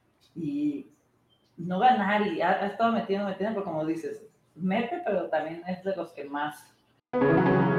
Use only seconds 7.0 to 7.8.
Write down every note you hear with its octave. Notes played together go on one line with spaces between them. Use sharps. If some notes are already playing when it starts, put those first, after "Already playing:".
B3
C#3 C#4
E3 E4
F#3 F#4
C#3 C#4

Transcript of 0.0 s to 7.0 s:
y no ganar y ha, estado metiendo, metiendo, pero como dices, mete, pero también es de los que más